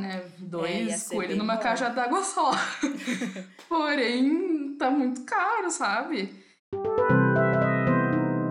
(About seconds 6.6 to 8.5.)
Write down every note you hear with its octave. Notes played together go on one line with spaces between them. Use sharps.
G4
A4
B4
C3 E3 G3 C4 C5
E5
E5
D#5
E3 B3 C5
D#4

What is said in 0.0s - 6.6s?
né? É, Dois ser coelhos bem numa bom. caixa d'água só. Porém, tá muito caro, sabe?